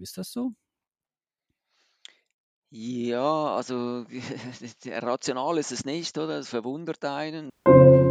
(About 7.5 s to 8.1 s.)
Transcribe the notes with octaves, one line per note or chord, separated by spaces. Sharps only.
F2 C#3 F3 C5